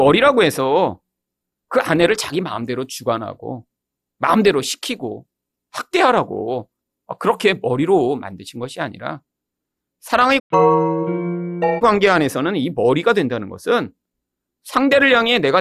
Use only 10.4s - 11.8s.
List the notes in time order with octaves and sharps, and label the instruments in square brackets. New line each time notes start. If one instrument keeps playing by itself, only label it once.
[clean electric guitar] E3 [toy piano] A#4 C#5 F#5 A#5 C#6
[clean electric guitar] F3
[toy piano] B4 E5 G#5